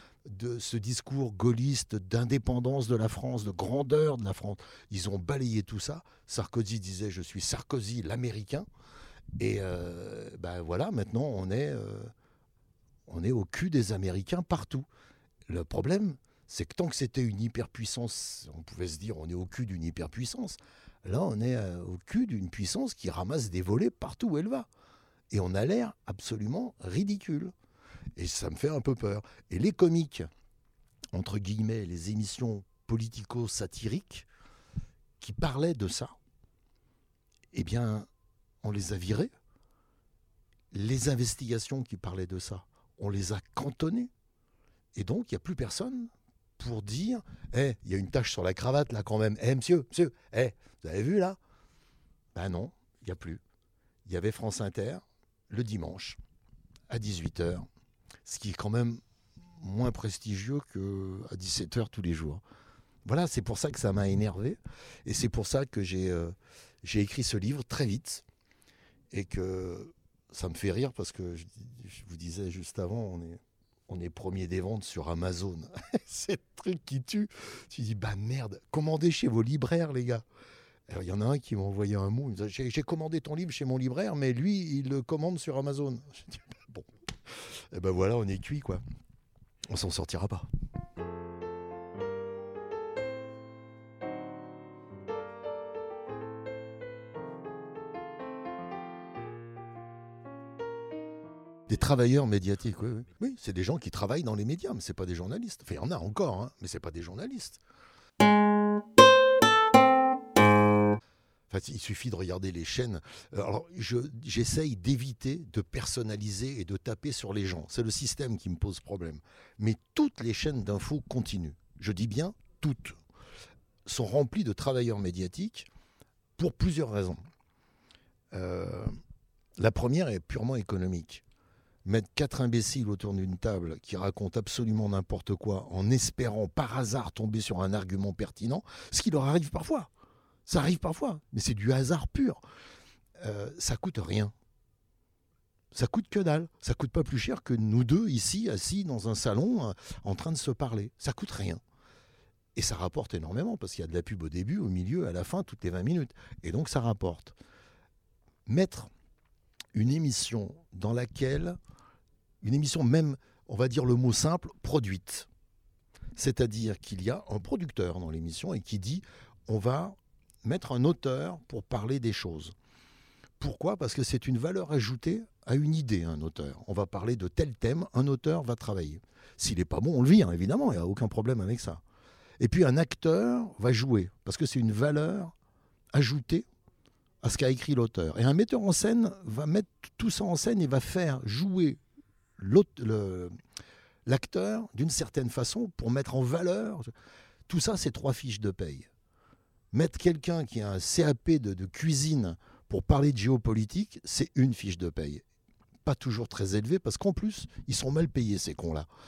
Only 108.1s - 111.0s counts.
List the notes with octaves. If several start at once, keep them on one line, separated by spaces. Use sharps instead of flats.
G#3
C5
A4
C4
G#2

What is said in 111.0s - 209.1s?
Enfin, il suffit de regarder les chaînes. Alors, j'essaye d'éviter de personnaliser et de taper sur les gens. C'est le système qui me pose problème. Mais toutes les chaînes d'infos continuent. Je dis bien toutes. Sont remplies de travailleurs médiatiques pour plusieurs raisons. Euh, La première est purement économique. Mettre quatre imbéciles autour d'une table qui racontent absolument n'importe quoi en espérant par hasard tomber sur un argument pertinent, ce qui leur arrive parfois. Ça arrive parfois, mais c'est du hasard pur. Euh, ça coûte rien. Ça coûte que dalle. Ça coûte pas plus cher que nous deux ici, assis dans un salon, euh, en train de se parler. Ça coûte rien. Et ça rapporte énormément, parce qu'il y a de la pub au début, au milieu, à la fin, toutes les 20 minutes. Et donc ça rapporte. Mettre une émission dans laquelle, une émission même, on va dire le mot simple, produite. C'est-à-dire qu'il y a un producteur dans l'émission et qui dit on va mettre un auteur pour parler des choses. Pourquoi? Parce que c'est une valeur ajoutée à une idée, un auteur. On va parler de tel thème, un auteur va travailler. S'il n'est pas bon, on le vire, évidemment, il n'y a aucun problème avec ça. Et puis un acteur va jouer, parce que c'est une valeur ajoutée à ce qu'a écrit l'auteur. Et un metteur en scène va mettre tout ça en scène et va faire jouer l'acteur d'une certaine façon pour mettre en valeur. Tout ça, c'est trois fiches de paye. Mettre quelqu'un qui a un CAP de, cuisine pour parler de géopolitique, c'est une fiche de paye. Pas toujours très élevée, parce qu'en plus, ils sont mal payés, ces cons-là.